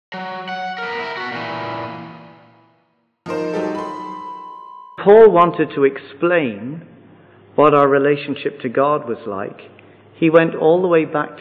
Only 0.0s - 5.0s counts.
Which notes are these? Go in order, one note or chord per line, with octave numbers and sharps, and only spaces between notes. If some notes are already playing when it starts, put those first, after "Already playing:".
F#3
F#5
B3 A#4
E4 A#4
B3 F#4
A#2 E3
F3 D#4 A#4 C5
F#3 D#4 G4 A4
B5 C6